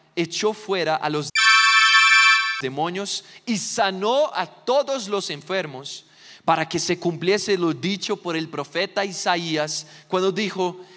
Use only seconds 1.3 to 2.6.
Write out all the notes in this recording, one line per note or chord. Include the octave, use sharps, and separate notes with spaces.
C#6 E6 G6 A6 D7